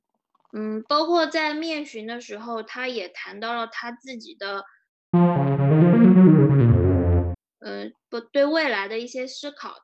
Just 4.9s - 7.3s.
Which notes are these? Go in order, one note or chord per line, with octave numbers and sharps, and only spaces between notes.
F3
C#3
C#3
D#3
F3
A#3
F#3
F#3
D#3
C#3
C#3
A#2
F2
F#2
F2